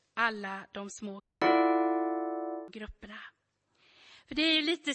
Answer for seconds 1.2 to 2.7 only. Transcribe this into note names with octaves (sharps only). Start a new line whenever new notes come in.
E4 F4 A4 D5 F#5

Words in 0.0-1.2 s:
alla de små